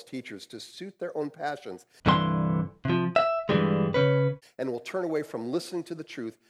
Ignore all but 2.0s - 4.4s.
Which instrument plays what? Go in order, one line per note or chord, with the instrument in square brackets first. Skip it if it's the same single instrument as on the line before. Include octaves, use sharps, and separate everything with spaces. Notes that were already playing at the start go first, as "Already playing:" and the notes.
[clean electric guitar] C2 G2 D3 E3 A#5 C6
C3 F3
E5
G2 D3 E3 G3 G#3
C#3 C#4 B4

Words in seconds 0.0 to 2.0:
teachers to suit their own passions